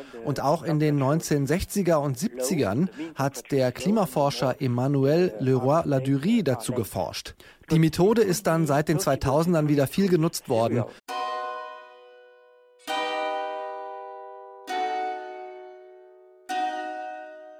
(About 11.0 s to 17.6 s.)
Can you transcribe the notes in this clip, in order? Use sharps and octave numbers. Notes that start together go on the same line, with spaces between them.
F#4 B4 D#5 C6
D#4 G4 B4 D#5
D#4 F#4 A4
D#4 F#4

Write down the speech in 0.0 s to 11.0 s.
Und auch in den 1960er und 70ern hat der Klimaforscher Emmanuel Leroy-Ladurie dazu geforscht. Die Methode ist dann seit den 2000ern wieder viel genutzt worden,